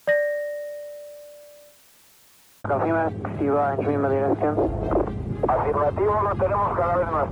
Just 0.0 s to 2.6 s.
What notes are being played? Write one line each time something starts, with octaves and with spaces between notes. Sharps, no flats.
D5 A#6